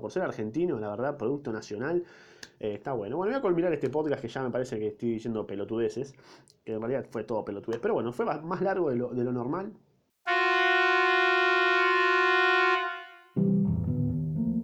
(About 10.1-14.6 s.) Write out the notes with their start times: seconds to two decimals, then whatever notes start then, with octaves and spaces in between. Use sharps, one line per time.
10.27 F4 F#4
13.36 C3 E3 G3 C4
13.64 A1 E2
13.87 D2 A2 D3 B3
14.09 D#2
14.35 F3 A3 A#3